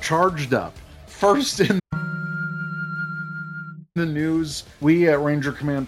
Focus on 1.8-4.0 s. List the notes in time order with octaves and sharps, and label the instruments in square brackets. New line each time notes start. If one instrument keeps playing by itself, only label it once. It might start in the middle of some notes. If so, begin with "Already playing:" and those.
[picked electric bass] D#3 F3 F#3 [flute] F6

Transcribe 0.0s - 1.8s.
charged up. First in